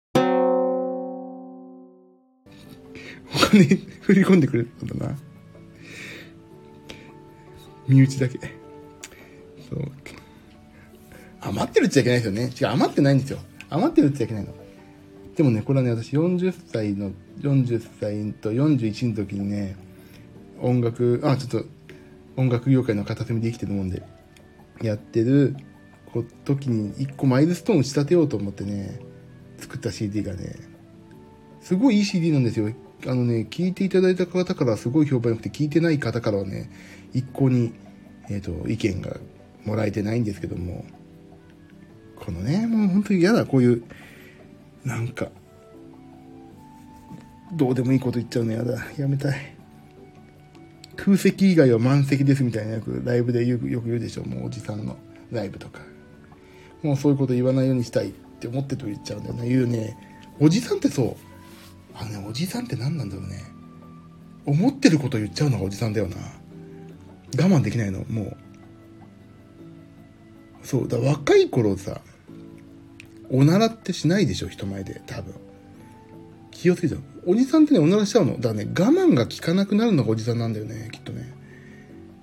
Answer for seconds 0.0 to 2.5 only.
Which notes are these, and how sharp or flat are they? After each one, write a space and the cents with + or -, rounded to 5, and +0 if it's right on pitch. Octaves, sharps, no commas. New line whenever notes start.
F#3 +0 C4 -20